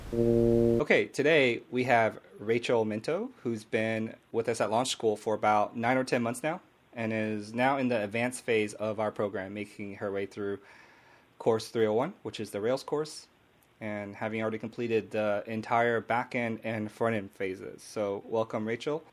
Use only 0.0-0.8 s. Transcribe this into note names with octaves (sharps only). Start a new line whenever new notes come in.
A#2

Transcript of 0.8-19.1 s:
Okay, today we have Rachel Minto, who's been with us at Launch School for about nine or 10 months now and is now in the advanced phase of our program, making her way through course 301, which is the Rails course, and having already completed the entire back end and front end phases. So, welcome, Rachel.